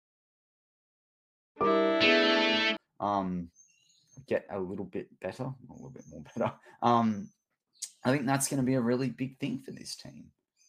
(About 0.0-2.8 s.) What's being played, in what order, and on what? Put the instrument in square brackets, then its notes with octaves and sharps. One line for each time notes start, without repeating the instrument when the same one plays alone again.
[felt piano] G3 A#4 D6 [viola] D4 E4
[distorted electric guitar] A3 [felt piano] B3 G#4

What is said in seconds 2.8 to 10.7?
Um, get a little bit better, a little bit more better. Um, I think that's going to be a really big thing for this team.